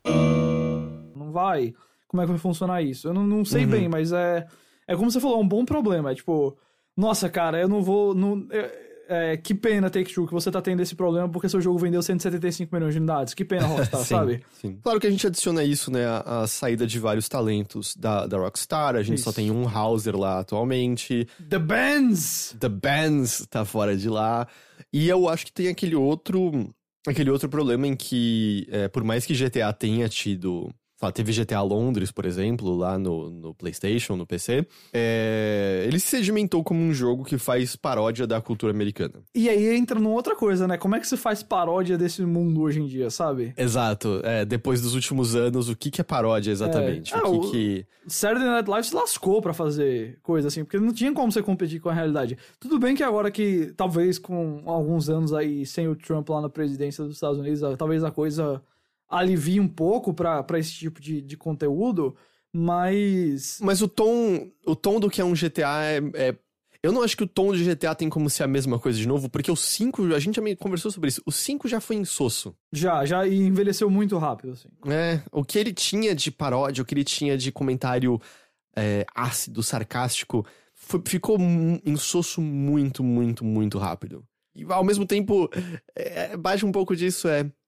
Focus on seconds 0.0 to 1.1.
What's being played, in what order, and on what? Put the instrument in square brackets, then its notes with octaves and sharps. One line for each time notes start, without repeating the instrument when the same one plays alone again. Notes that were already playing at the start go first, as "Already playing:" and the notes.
[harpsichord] E2 B2 D#3 A#3